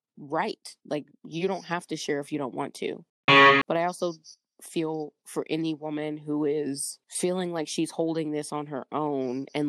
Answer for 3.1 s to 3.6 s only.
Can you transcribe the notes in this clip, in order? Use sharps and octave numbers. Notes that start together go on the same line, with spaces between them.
C#3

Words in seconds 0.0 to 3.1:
right. Like, you don't have to share if you don't want to.